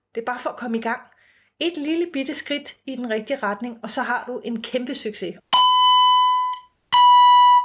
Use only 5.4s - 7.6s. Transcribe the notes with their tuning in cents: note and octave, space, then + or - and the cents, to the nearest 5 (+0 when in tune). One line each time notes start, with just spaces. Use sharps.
B5 +25
B5 -5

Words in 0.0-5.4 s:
Det er bare for at komme i gang. Et lille bitte skridt i den rigtige retning, og så har du en kæmpe succes.